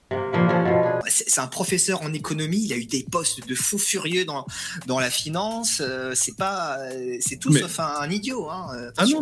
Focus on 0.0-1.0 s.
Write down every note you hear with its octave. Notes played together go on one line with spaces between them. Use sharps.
C3 A#3
A#2 F3 A#3 B4
C3 F3 C#4 A4
B2 F3
D4 G#4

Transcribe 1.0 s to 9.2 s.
C'est un professeur en économie. Il a eu des postes de fou furieux dans, dans la finance. euh, c'est pas, euh, c'est tout Mais- sauf un, un idiot. Hein, euh, Ah attention.